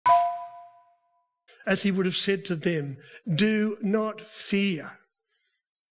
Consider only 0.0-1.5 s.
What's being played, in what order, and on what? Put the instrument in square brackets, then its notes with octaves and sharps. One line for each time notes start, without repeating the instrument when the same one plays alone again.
[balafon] F5 B5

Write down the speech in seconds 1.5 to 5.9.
as he would have said to them, do not fear.